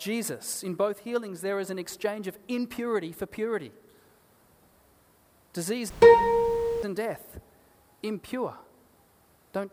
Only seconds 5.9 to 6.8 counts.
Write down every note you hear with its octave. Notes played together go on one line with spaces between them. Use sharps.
A#4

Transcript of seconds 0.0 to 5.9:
Jesus. In both healings, there is an exchange of impurity for purity. Disease